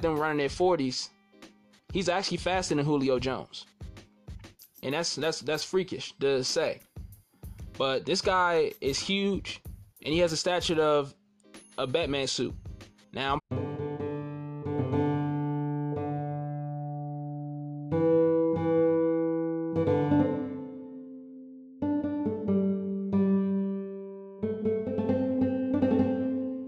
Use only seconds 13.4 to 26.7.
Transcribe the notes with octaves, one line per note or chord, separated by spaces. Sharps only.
C3
D3
D3
D3
D3
C3
D3
D3
E3
E3
E3
D3
D4
C4
D4
D4
A3
G3
G3
A3
A3
C4
A3
C4
C4
D4
C4
A3
C4